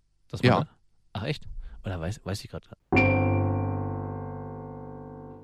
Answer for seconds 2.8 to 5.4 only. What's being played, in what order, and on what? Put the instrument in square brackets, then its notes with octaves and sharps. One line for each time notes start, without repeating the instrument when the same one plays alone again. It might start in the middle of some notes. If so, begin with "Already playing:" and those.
[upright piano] G1 C4 D7